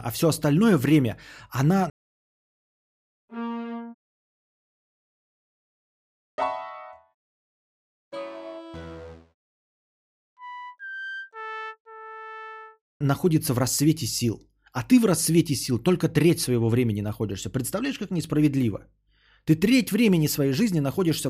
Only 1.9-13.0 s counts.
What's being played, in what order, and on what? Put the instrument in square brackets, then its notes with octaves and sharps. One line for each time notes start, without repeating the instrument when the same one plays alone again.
[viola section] A#3
[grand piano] D#5 E5 F#5 A5 B5 C#6
[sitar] F#2 A3 [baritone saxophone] E4 [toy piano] C#5 D#6
[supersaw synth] E2 [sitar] D#3 B4
[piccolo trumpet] B5
G6
A4
A4